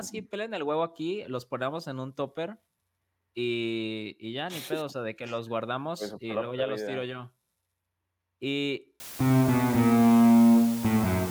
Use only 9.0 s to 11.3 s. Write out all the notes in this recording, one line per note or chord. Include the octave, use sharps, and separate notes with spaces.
C3
B2
A#2
A2
F#2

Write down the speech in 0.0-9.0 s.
sí, pelen el huevo aquí, los ponemos en un topper y, y ya, ni pedo, o sea, de que los guardamos y luego ya los tiro yo. Y,